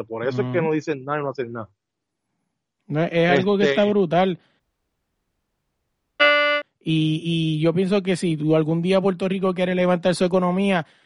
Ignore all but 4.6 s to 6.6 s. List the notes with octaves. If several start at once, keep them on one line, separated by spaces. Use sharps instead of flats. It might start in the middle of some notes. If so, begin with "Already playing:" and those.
D4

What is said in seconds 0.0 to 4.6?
Por eso es que no dicen nada y no hacen nada. No, Es algo que Este- está brutal.